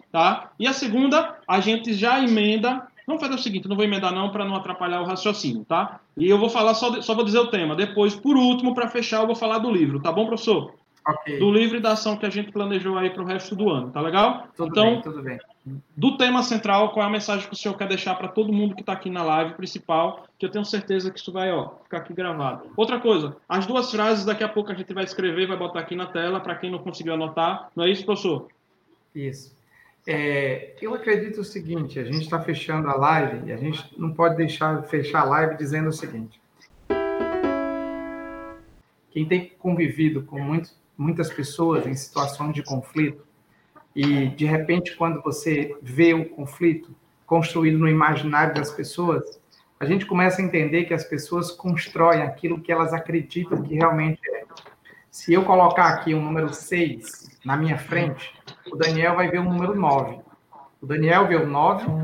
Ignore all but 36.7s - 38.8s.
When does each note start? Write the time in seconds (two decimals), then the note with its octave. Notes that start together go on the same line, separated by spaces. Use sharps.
36.90 E4 G4
37.20 E4
37.32 F#4
37.43 C#4 E4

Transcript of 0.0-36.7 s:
tá? E a segunda, a gente já emenda Vamos fazer o seguinte, não vou emendar não para não atrapalhar o raciocínio, tá? E eu vou falar só, só vou dizer o tema. Depois, por último, para fechar, eu vou falar do livro, tá bom, professor? Okay. Do livro e da ação que a gente planejou aí para o resto do ano, tá legal? Tudo então, bem, tudo bem. Do tema central, qual é a mensagem que o senhor quer deixar para todo mundo que está aqui na live principal, que eu tenho certeza que isso vai ó, ficar aqui gravado. Outra coisa, as duas frases daqui a pouco a gente vai escrever, vai botar aqui na tela, para quem não conseguiu anotar. Não é isso, professor? Isso. É, eu acredito o seguinte: a gente está fechando a live e a gente não pode deixar fechar a live dizendo o seguinte: